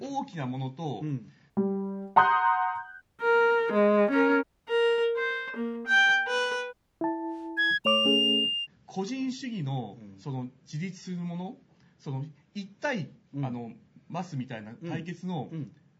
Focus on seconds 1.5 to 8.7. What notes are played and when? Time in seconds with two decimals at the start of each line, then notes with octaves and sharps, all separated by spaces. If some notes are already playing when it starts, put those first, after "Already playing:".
1.57 G3
2.16 F#5 A#5 C6 D#6 F#6 G6
3.22 A#4
3.73 G#3
4.11 C#4 A#4
4.68 A#4
5.17 C5
5.56 A#3
5.87 G5
6.28 B4
7.01 E4 A5
7.57 G#6
7.85 A3 C#5 D6 F7
8.05 A3 C#4 G#4